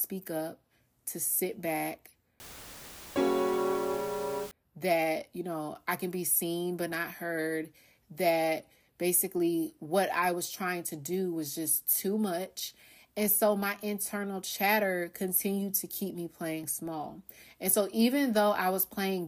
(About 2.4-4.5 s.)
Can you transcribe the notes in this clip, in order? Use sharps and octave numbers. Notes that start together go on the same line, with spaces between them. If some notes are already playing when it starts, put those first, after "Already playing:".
C#3 G3 A#3 C#4 F#4 C#5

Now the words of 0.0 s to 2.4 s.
speak up, to sit back,